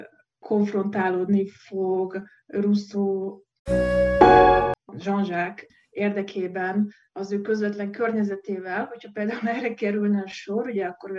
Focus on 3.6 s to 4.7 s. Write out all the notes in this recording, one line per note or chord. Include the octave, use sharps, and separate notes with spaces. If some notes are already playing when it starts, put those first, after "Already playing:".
B1 C#5
F1 A#3 F#4 G#5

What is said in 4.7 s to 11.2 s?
Jean-Jacques érdekében az ő közvetlen környezetével, hogyha például erre kerülne a sor, ugye akkor ő